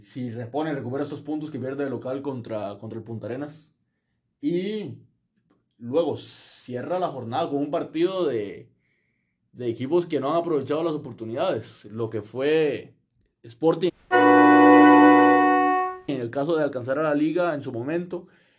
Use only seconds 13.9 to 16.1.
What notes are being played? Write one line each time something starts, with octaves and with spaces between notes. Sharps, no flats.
A#2 D4 F#4 B4